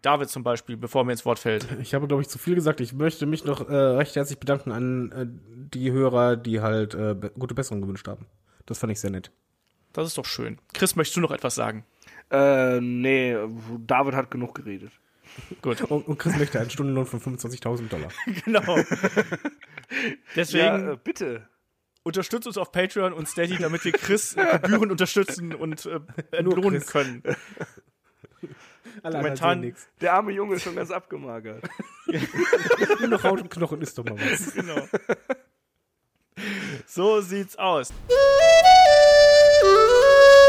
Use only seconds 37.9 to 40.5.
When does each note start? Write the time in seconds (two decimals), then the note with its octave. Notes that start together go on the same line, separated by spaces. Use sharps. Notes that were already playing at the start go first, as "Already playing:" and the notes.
38.09 B4
38.16 C#5
38.40 E5
38.63 F#5
38.86 D5
39.62 G4
39.76 A4
39.88 B4
40.02 C#5